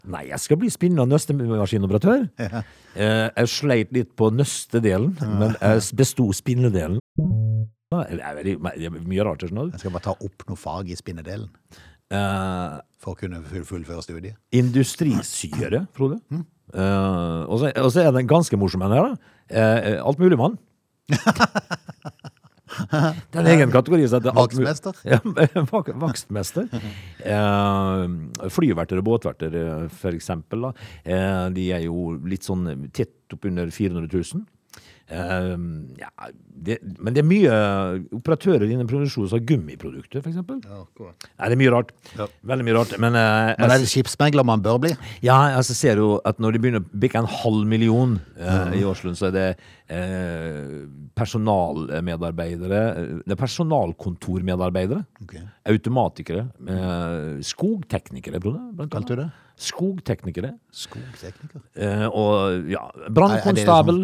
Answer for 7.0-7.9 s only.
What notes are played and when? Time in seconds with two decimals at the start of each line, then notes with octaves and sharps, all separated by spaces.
7.18 D#3
7.24 F#3
7.30 A2